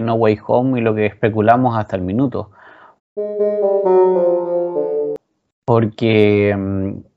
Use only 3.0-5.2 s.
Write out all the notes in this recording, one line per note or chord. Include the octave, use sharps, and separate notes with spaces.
G#3
G#3
G3
F#3
F3
F3
D3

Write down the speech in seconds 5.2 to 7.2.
Porque, mm,